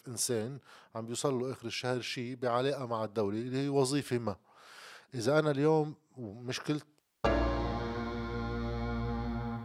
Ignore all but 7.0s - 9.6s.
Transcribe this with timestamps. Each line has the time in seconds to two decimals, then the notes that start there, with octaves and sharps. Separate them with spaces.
7.24 A#1 G2 A#2 E4 C#5 D5